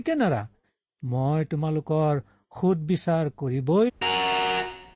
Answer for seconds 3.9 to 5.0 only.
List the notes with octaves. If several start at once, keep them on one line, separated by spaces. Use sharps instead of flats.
F#4 A#4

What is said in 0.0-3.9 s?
কেনেৰা। মই তোমালোকৰ সুদ বিচাৰ কৰিবই